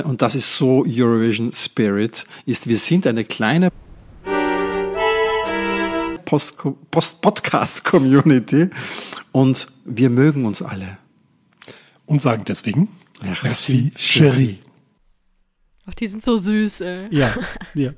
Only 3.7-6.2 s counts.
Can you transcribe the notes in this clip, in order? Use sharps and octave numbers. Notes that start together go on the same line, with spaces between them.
F#3 D4 G4 A#4
A4 E5 G#5 B5
G3 E4 A#4 E5